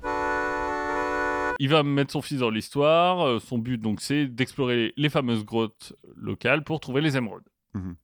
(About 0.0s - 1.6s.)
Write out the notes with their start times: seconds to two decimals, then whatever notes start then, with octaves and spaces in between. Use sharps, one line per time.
0.03 D4 F#4 A4 B4
0.88 A#4
0.95 B4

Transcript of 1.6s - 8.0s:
il va mettre son fils dans l'histoire. Son but, donc, c'est d'explorer les fameuses grottes locales pour trouver les émeraudes. Mhm.